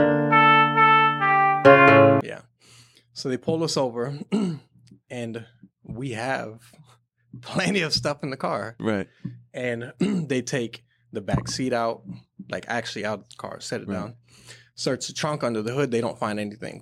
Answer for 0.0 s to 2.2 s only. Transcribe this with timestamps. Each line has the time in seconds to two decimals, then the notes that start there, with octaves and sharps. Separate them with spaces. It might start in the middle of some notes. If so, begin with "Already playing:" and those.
Already playing: D3 A#3 D4
0.31 A4
0.76 A4
1.21 G4
1.65 C#3 C#4 F4
1.87 A2 A3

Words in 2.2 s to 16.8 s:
Yeah. So they pull us over and we have plenty of stuff in the car. Right. And they take the back seat out, like actually out of the car, set it Right. down, search the trunk under the hood. They don't find anything.